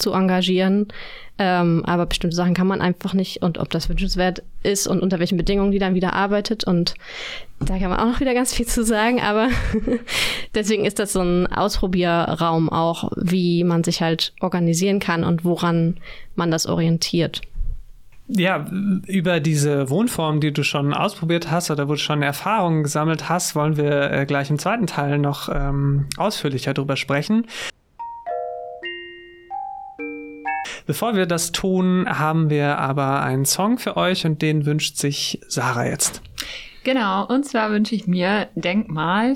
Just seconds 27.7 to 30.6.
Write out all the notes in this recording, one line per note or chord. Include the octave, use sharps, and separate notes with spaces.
A#5
B4 D#5 F5
F4 A#6 C7 F7
G5 G#5
D4 A#4 D7
G5 A#5 G#6 A6 C#7 E7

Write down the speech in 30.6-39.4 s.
Bevor wir das tun, haben wir aber einen Song für euch und den wünscht sich Sarah jetzt. Genau, und zwar wünsche ich mir Denkmal